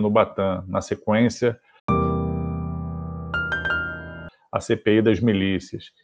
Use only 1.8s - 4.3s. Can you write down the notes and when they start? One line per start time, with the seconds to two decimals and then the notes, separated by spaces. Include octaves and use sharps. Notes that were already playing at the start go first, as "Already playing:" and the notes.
1.88 E2 C3 G3 A#3 D6
3.34 F6
3.52 G6
3.65 G6
3.70 F6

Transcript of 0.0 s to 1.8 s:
no Batã, na sequência